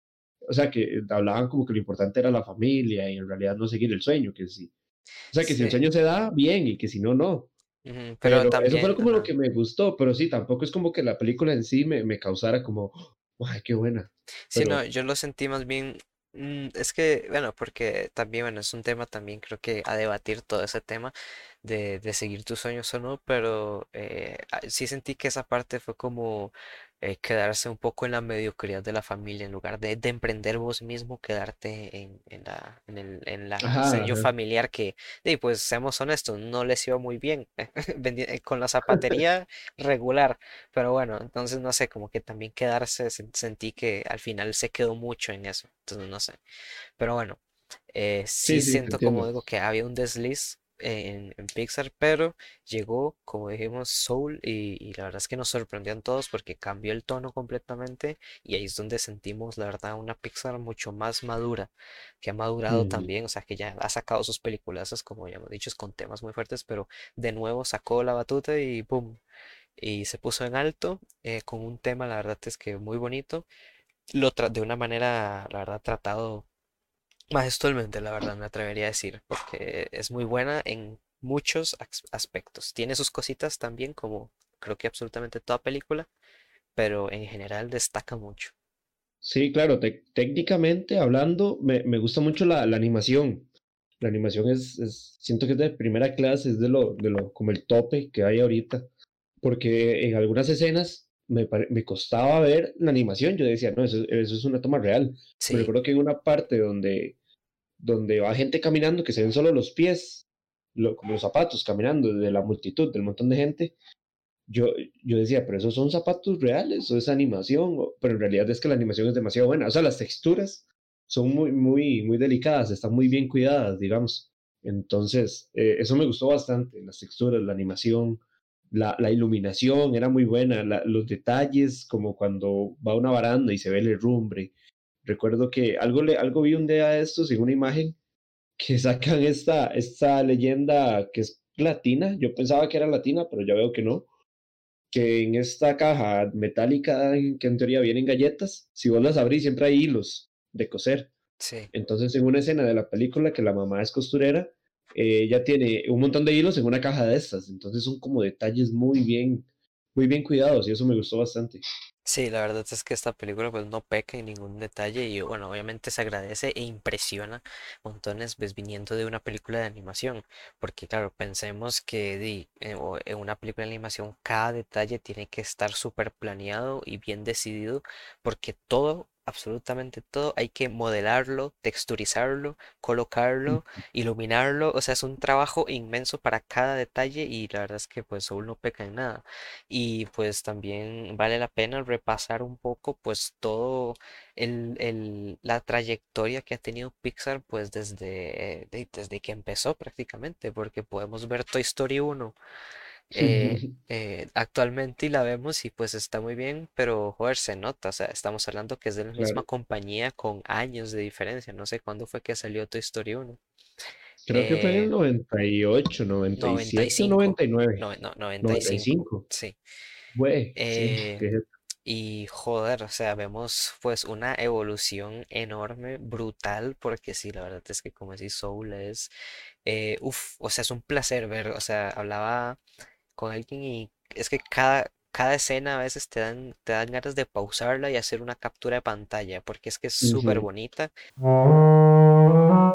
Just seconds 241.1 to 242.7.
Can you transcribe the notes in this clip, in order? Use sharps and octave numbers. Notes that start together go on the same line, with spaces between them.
C3
D#3
E3
F#3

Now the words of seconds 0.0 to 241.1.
o sea, que hablaban como que lo importante era la familia y en realidad no seguir el sueño, que sí. O sea, que si el sueño se da, bien, y que si no, no. pero Pero eso fue como lo que me gustó, pero sí, tampoco es como que la película en sí me, me causara como, ay, qué buena. Sí, no, yo lo sentí más bien, mm, es que, bueno, porque también, bueno, es un tema también creo que a debatir todo ese tema de, de seguir tus sueños o no, pero eh, ah, sí sentí que esa parte fue como eh, quedarse un poco en la mediocridad de la familia, en lugar de, de emprender vos mismo, quedarte en, en la, en el, en la ajá, sello familiar que, y pues seamos honestos, no les iba muy bien, eh, con la zapatería regular. Pero bueno, entonces no sé, como que también quedarse, sen- sentí que al final se quedó mucho en eso, entonces no sé. Pero bueno, eh, sí Sí, sí, siento como digo que había un desliz en, en Pixar, pero llegó, como dijimos, Soul y, y la verdad es que nos sorprendieron todos porque cambió el tono completamente y ahí es donde sentimos, la verdad, una Pixar mucho más madura, que ha madurado también, o sea, que ya ha sacado sus peliculazas, como ya hemos dicho, con temas muy fuertes, pero de nuevo sacó la batuta y ¡boom! y se puso en alto eh, con un tema, la verdad es que muy bonito. Lo de una manera, la verdad, tratado majestuosamente, la verdad, me atrevería a decir, porque es muy buena en muchos aspectos. Tiene sus cositas también, como creo que absolutamente toda película, pero en general destaca mucho. Sí, claro, técnicamente hablando, me, me gusta mucho la, la, animación. La animación es, es, siento que es de primera clase, es de lo, de lo, como el tope que hay ahorita, porque en algunas escenas me, me costaba ver la animación, yo decía, no, eso, eso es una toma real. Sí. Pero creo que en una parte donde, donde va gente caminando, que se ven solo los pies, lo, como los zapatos caminando de la multitud, del montón de gente, yo, yo decía, pero esos son zapatos reales o es animación, pero en realidad es que la animación es demasiado buena, o sea, las texturas son muy, muy, muy delicadas, están muy bien cuidadas, digamos. Entonces, eh, eso me gustó bastante, las texturas, la animación, la, la iluminación era muy buena, la, los detalles, como cuando va a una baranda y se ve el herrumbre. Recuerdo que algo, le, algo vi un día de estos en una imagen que sacan esta, esta leyenda que es latina, yo pensaba que era latina, pero ya veo que no, que en esta caja metálica que en teoría vienen galletas, si vos las abrís siempre hay hilos de coser. Sí. Entonces en una escena de la película que la mamá es costurera, ella tiene un montón de hilos en una caja de estas, entonces son como detalles muy bien, muy bien cuidados y eso me gustó bastante. Sí, la verdad es que esta película pues no peca en ningún detalle y bueno, obviamente se agradece e impresiona montones ves viniendo de una película de animación, porque claro, pensemos que di, en una película de animación cada detalle tiene que estar súper planeado y bien decidido, porque todo absolutamente todo, hay que modelarlo, texturizarlo, colocarlo, iluminarlo, o sea, es un trabajo inmenso para cada detalle y la verdad es que pues Soul no peca en nada. Y pues también vale la pena repasar un poco pues todo el, el, la trayectoria que ha tenido Pixar pues desde, desde que empezó prácticamente, porque podemos ver Toy Story 1 eh, eh, actualmente y la vemos y pues está muy bien, pero joder, se nota, o sea, estamos hablando que es de la misma compañía con años de diferencia, no sé cuándo fue que salió Toy Story 1. Creo que fue en el 98, 97, 99. No, no, 95. Sí. Güey, eh, y joder, o sea, vemos pues una evolución enorme, brutal, porque sí, la verdad es que como decís, Soul es, eh, uff, o sea, es un placer ver, o sea, hablaba con alguien y es que cada, cada escena a veces te dan, te dan ganas de pausarla y hacer una captura de pantalla, porque es que es súper bonita,